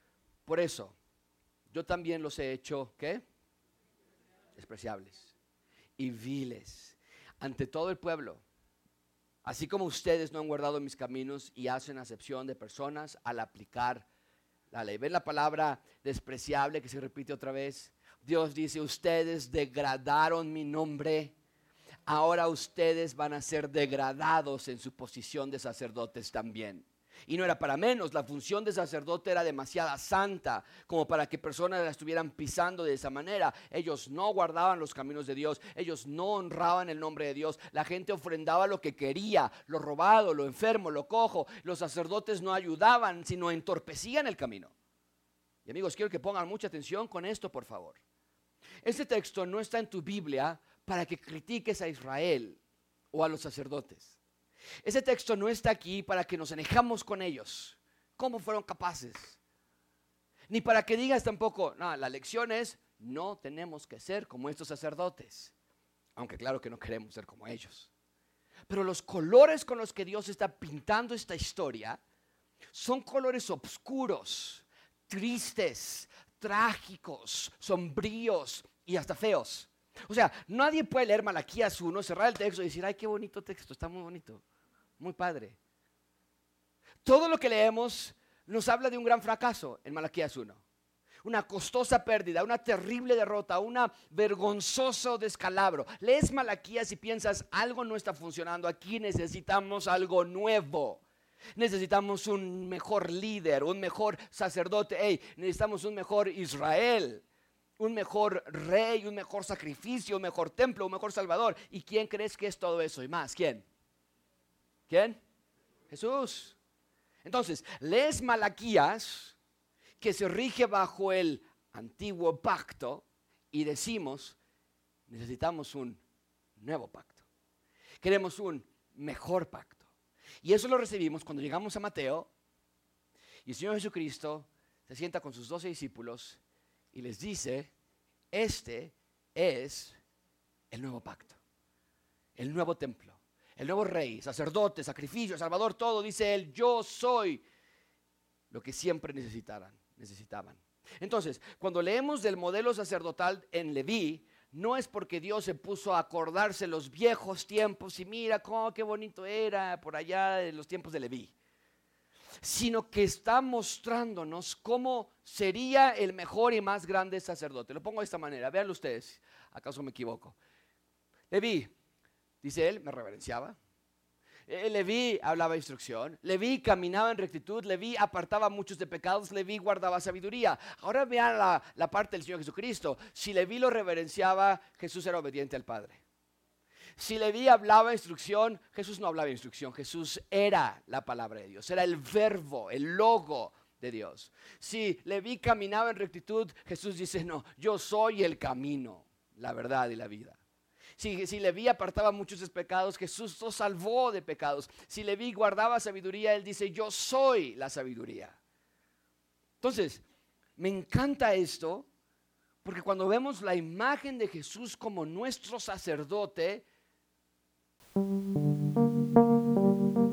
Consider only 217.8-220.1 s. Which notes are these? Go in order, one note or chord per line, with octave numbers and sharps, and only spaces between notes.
G3
D3
A#3
A#3
G3
A#3